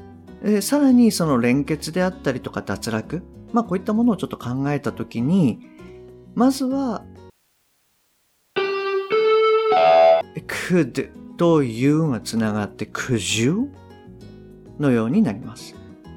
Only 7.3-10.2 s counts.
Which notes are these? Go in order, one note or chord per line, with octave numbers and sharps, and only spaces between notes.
G4
A4
E5 F#5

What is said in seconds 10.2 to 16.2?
could と you がつながって could you のようになります。